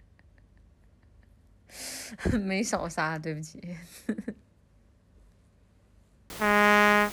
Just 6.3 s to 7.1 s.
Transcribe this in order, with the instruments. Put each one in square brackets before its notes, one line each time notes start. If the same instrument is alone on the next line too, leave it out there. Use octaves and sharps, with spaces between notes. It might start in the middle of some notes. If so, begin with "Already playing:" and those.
[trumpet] G#3